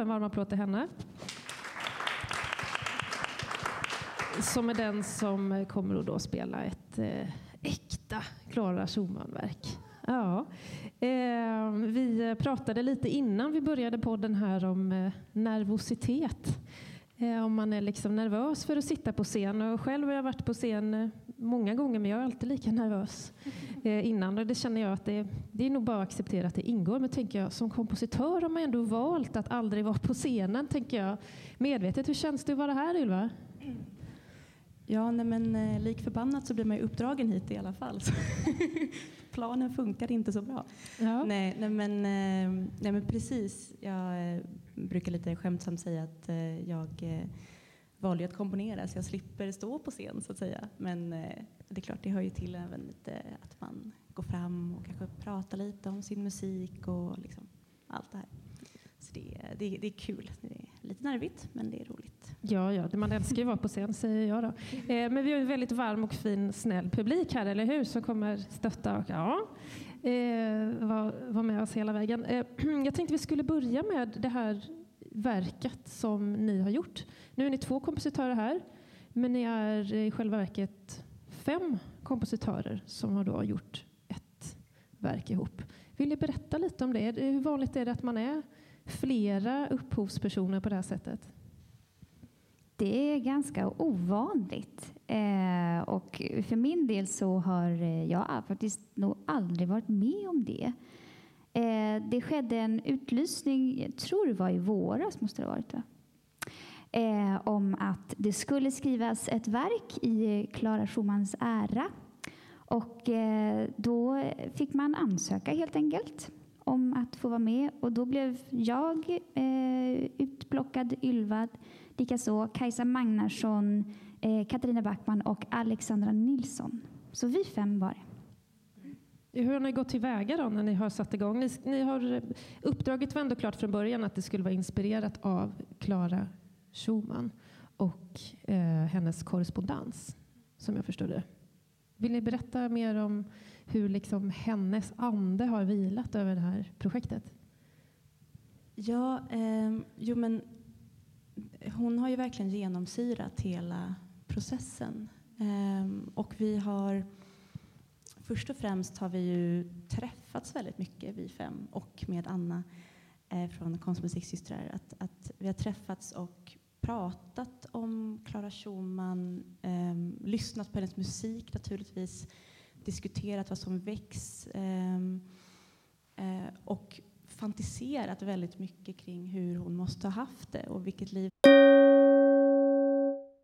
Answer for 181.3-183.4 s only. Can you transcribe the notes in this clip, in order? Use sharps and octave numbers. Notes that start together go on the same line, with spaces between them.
C#4 C#5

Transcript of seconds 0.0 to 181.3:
En varm applåd till henne. Som är den som kommer att då spela ett äkta Klara Schumann-verk. Ja. Eh, vi pratade lite innan vi började podden här om eh, nervositet. Eh, om man är liksom nervös för att sitta på scen. Och själv har jag varit på scen eh, många gånger men jag är alltid lika nervös eh, innan. Och det känner jag att det, det är nog bara att acceptera att det ingår. Men tänker jag, som kompositör har man ändå valt att aldrig vara på scenen. tänker jag medvetet. Hur känns det att vara här Ylva? Ja, nej men eh, lik förbannat så blir man ju uppdragen hit i alla fall. Planen funkar inte så bra. Ja. Nej, nej, men, eh, nej men precis. Jag eh, brukar lite skämtsamt säga att jag valde att komponera så jag slipper stå på scen så att säga. Men det är klart, det hör ju till även lite att man går fram och kanske pratar lite om sin musik och liksom allt det här. Så det, det, det är kul. Det är lite nervigt, men det är roligt. Ja, ja man älskar ju att vara på scen, säger jag då. Eh, men vi har en väldigt varm och fin, snäll publik här, eller hur? Som kommer stötta och ja, eh, vara var med oss hela vägen. Eh, jag tänkte vi skulle börja med det här verket som ni har gjort. Nu är ni två kompositörer här, men ni är i själva verket fem kompositörer som har då gjort ett verk ihop. Vill ni berätta lite om det? Hur vanligt är det att man är flera upphovspersoner på det här sättet? Det är ganska ovanligt. Eh, och för min del så har eh, jag faktiskt nog aldrig varit med om det. Eh, det skedde en utlysning, jag tror det var i våras, måste det ha varit va? Eh, om att det skulle skrivas ett verk i eh, Clara Schumanns ära. Och eh, då fick man ansöka helt enkelt om att få vara med och då blev jag eh, utplockad, Ylva, likaså Kajsa Magnarsson, eh, Katarina Backman och Alexandra Nilsson. Så vi fem var det. Hur har ni gått tillväga då när ni har satt igång? Ni, ni har, eh, uppdraget var ändå klart från början att det skulle vara inspirerat av Klara Schumann och eh, hennes korrespondens, som jag förstod det. Vill ni berätta mer om hur liksom hennes ande har vilat över det här projektet? Ja, eh, jo men hon har ju verkligen genomsyrat hela processen. Eh, och vi har först och främst har vi ju träffats väldigt mycket vi fem och med Anna eh, från Konstmusiksystrar. Att, att vi har träffats och pratat om Clara Schumann, eh, lyssnat på hennes musik naturligtvis, diskuterat vad som väcks eh, eh, och fantiserat väldigt mycket kring hur hon måste ha haft det och vilket liv